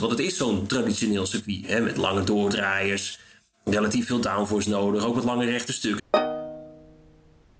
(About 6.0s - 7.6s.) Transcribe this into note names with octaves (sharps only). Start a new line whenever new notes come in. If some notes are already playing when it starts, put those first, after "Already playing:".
D#3 B3 D#5